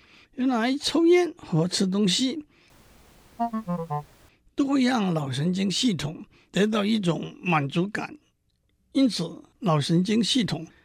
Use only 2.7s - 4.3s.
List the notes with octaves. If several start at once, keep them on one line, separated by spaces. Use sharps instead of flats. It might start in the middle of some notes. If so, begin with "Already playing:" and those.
A#3
A3
F3
E3
D3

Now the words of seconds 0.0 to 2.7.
原来抽烟和吃东西